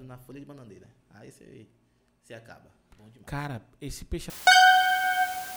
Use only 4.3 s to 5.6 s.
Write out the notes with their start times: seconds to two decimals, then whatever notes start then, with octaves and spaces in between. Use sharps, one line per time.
4.47 F#5 G6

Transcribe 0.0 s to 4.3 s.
na folha de bananeira. Aí você, você acaba. Bom demais. Cara, esse peixe